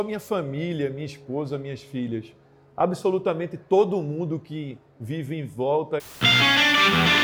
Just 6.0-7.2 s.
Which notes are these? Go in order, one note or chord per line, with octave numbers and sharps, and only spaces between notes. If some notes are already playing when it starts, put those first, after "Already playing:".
B1 F5
C#4
D4
G3 D5
E2
D4 F4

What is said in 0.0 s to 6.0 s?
minha família, minha esposa, minhas filhas, absolutamente todo mundo que vive em volta